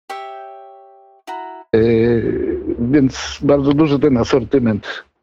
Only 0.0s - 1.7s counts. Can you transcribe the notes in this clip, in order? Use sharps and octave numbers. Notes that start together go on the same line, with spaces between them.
G4 C#5 E5 G5
E4 F#4 A#5